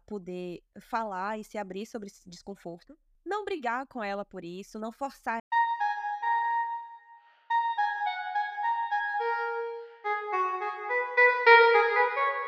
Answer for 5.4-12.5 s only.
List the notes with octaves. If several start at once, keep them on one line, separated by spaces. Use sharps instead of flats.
A#5
G#5
A#5
A#5
G#5
F#5
G#5
A#5
G#5
A#4
G#4
F#4
G#4
B4
B4
A#4
G#4
B4
C#5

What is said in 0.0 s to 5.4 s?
poder falar e se abrir sobre esse desconforto. Não brigar com ela por isso, não forçar